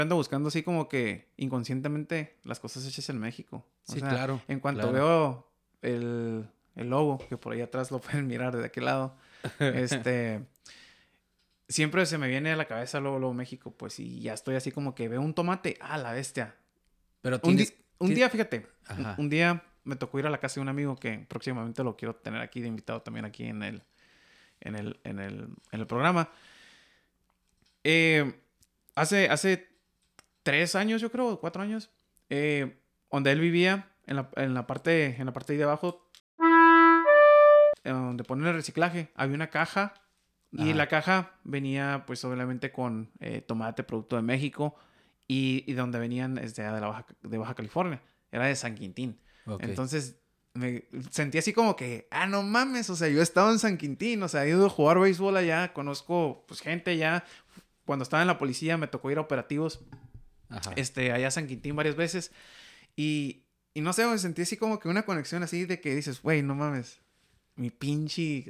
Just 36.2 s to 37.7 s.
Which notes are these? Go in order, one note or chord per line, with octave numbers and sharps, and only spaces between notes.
E4
D5